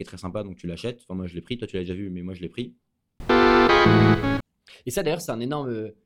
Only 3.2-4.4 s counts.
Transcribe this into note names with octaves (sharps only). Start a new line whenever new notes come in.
B3 F4 G4 A4
F4 G#4 D#5 G5 B5 C#6
A2 E3 G#3 F#4
C#4